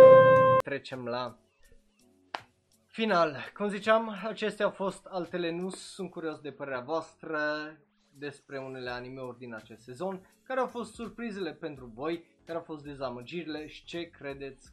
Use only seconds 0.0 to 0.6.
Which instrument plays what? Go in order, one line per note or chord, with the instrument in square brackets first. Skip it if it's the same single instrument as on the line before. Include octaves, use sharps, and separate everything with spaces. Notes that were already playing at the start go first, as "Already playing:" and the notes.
Already playing: [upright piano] C5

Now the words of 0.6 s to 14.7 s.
trecem la final. Cum ziceam, acestea au fost altele nu sunt curios de părerea voastră despre unele animeuri din acest sezon, care au fost surprizele pentru voi, care au fost dezamăgirile și ce credeți